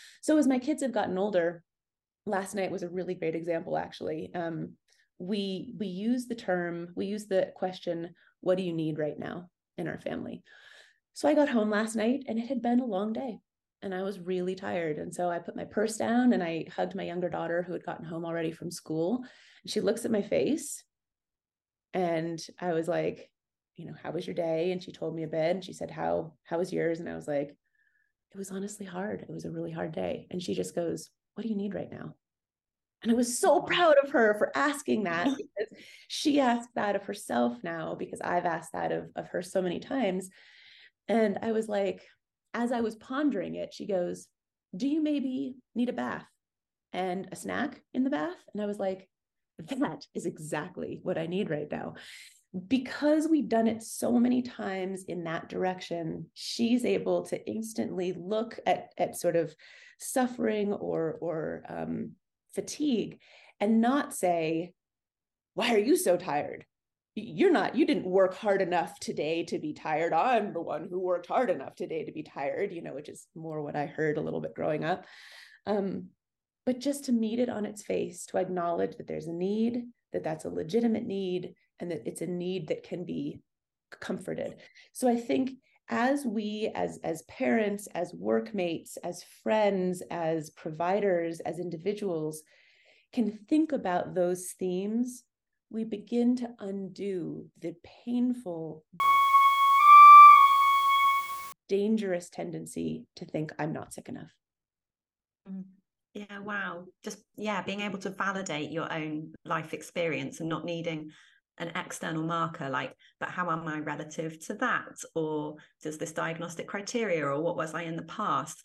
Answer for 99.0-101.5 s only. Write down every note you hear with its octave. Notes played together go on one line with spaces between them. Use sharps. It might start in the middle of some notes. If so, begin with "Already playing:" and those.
Already playing: C#6
C#6
D6
C#6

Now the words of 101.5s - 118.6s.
dangerous tendency to think I'm not sick enough. Mm. Yeah, wow. Just, yeah, being able to validate your own life experience and not needing an external marker like, but how am I relative to that? Or does this diagnostic criteria, or what was I in the past?